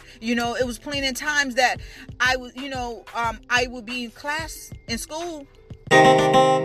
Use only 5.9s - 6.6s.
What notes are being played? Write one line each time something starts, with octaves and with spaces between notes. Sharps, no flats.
C3 D#3 D#4
C4
D4
C4